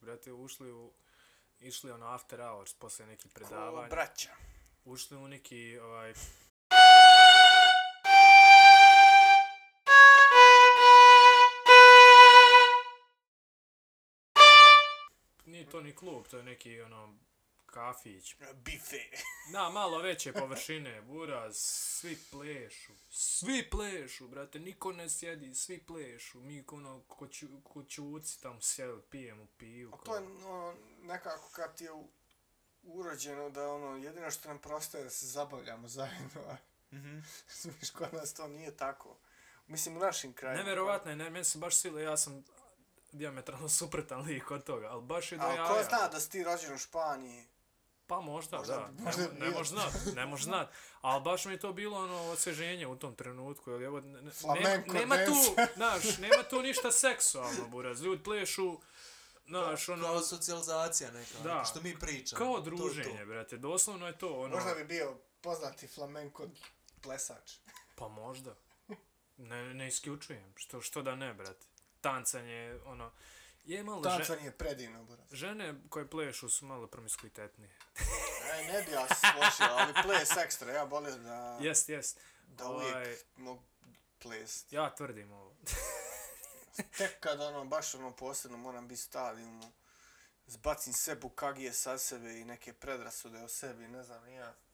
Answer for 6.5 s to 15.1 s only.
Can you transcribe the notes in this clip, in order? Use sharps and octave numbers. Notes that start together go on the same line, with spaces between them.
F#5
G5
C#5
B4
B4
B4
D5